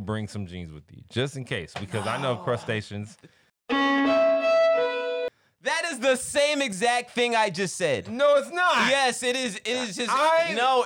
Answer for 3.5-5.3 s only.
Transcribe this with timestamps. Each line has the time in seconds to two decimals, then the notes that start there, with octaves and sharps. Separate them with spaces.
3.70 C#4
4.07 E5
4.41 E5
4.74 B4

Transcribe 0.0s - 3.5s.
bring some jeans with you, just in case, because I know crustaceans.